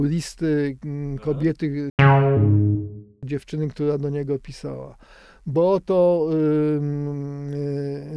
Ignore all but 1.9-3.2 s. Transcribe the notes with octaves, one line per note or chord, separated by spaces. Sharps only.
C#3
G#2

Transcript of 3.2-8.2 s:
dziewczyny, która do niego pisała bo to